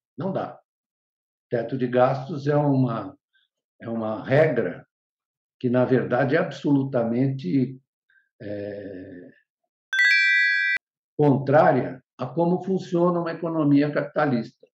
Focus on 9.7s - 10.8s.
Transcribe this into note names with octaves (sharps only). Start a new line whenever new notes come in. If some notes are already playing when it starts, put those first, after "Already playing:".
G6
B6
G#6
D7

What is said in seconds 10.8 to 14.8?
contrária a como funciona uma economia capitalista.